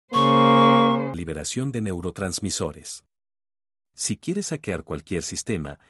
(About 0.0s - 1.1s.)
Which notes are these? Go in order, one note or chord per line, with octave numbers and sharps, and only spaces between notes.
C#3 A#3 C5 C#6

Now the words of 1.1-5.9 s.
liberación de neurotransmisores. Si quieres hackear cualquier sistema,